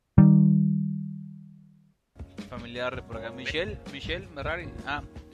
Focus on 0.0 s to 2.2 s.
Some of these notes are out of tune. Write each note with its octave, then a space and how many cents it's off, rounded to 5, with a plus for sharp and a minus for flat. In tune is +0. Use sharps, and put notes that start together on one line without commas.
D#3 +0 G3 -10